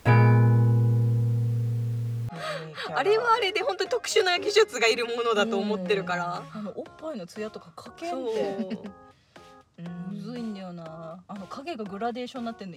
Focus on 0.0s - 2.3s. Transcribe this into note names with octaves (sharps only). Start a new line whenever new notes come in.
A#2 G#3 B3 D7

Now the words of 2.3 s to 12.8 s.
あれはあれで本当に特殊な技術がいるものだと思ってるからあのおっぱいのツヤとか描けんってうんむずいんだよな。あの影がグラデーションになってんの。